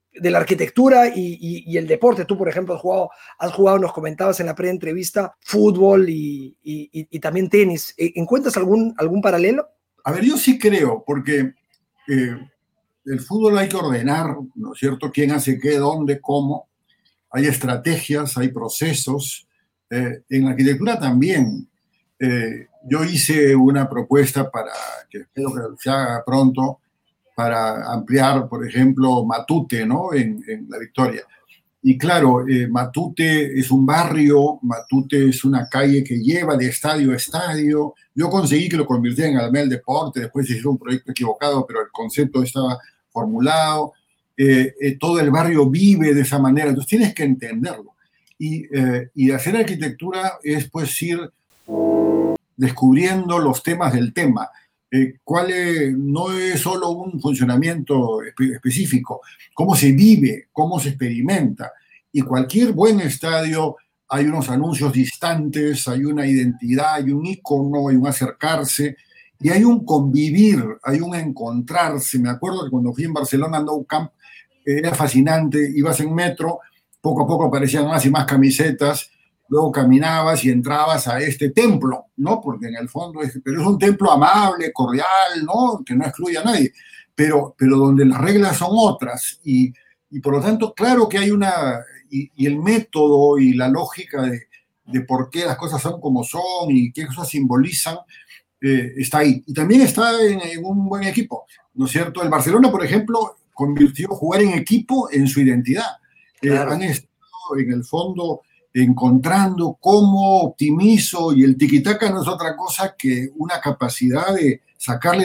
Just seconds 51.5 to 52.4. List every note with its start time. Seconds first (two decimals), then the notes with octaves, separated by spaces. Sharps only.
51.68 G#2 D#3 G#3 A3 C4 E4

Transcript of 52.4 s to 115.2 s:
descubriendo los temas del tema eh, cuál no es solo un funcionamiento espe específico, cómo se vive, cómo se experimenta. Y cualquier buen estadio hay unos anuncios distantes, hay una identidad, hay un icono, hay un acercarse y hay un convivir, hay un encontrarse. Me acuerdo que cuando fui en Barcelona a Nou Camp era fascinante, ibas en metro, poco a poco aparecían más y más camisetas luego caminabas y entrabas a este templo, ¿no? Porque en el fondo es, pero es un templo amable, cordial, ¿no? Que no excluye a nadie, pero, pero donde las reglas son otras y, y por lo tanto, claro que hay una, y, y el método y la lógica de, de, por qué las cosas son como son y qué cosas simbolizan, eh, está ahí. Y también está en, en, un buen equipo, ¿no es cierto? El Barcelona, por ejemplo, convirtió jugar en equipo en su identidad. Eh, claro. Eh, han estado en el fondo encontrando cómo optimizo y el tiquitaca no es otra cosa que una capacidad de sacarle